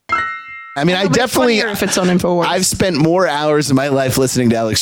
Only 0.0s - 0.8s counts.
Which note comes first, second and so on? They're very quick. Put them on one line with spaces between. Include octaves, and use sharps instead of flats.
C7 E6 F#6 A#6